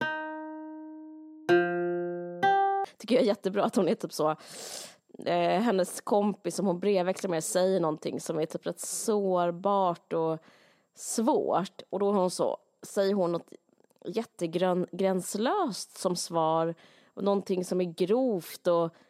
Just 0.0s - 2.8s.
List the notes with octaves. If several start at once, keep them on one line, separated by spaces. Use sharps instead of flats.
D#4
F3
G4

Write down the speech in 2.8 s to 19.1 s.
Tycker jag är jättebra att hon är typ så. Eh, hennes kompis som hon brevväxlar med säger någonting som är typ rätt sårbart och svårt. Och då hon så, säger hon något jättegränslöst som svar. Och någonting som är grovt och